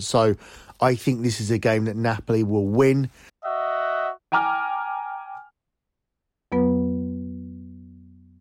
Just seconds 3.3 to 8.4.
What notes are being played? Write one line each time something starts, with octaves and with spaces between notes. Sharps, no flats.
F#4 D#5 E5 F#5
G5 G#5 A#5 D6 F6
F2 F#3 B3 B4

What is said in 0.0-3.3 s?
So I think this is a game that Napoli will win.